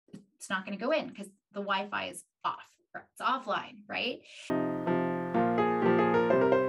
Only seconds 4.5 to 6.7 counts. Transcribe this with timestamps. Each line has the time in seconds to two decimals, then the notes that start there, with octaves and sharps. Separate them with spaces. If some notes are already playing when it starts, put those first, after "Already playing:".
Already playing: C3 F3 D#4
4.86 C3 F3
5.34 A#2 F3 F4
5.58 G#4
5.82 A#2 F3 G4
5.99 G#4
6.14 A#4
6.30 C3 G3 C5
6.41 A#4
6.52 C5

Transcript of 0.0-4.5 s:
it's not going to go in because the Wi Fi is off, it's offline, right?